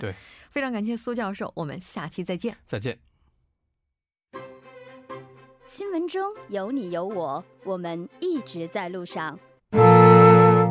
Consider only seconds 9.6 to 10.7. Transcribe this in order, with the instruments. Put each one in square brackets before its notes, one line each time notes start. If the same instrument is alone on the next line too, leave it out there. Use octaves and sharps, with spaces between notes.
[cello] A#2 F3 [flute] A4